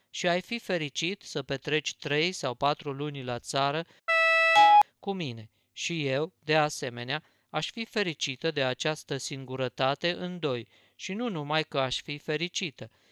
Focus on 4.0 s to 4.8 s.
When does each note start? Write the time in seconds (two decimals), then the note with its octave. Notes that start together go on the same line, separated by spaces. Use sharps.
4.09 E5
4.56 G#5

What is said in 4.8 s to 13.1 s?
cu mine. Și eu, de asemenea, aș fi fericită de această singurătate în doi și nu numai că aș fi fericită,